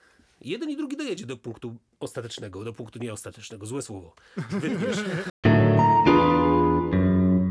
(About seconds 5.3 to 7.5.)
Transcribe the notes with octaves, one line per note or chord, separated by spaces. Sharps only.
A2 D3 D#3 F#3 A3
A#5
E2 D4 F4 G#4 B4
F#2